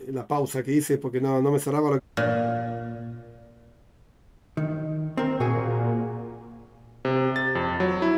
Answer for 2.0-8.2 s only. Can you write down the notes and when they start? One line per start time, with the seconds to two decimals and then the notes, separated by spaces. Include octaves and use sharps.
2.17 A#2
4.57 D#3
5.17 C4 A#4
5.40 A#2 F#4 G#4
7.05 C3
7.36 A6
7.55 F2
7.80 F#3
8.02 E4